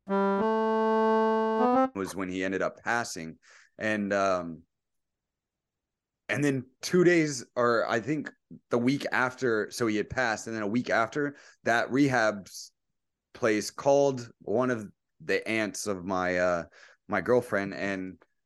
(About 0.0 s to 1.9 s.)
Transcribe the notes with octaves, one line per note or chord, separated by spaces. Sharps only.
G3
A3
B3
C4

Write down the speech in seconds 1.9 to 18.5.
was when he ended up passing. And um and then two days or i think the week after so he had passed. And then a week after that rehab place called one of the aunts of my uh my girlfriend and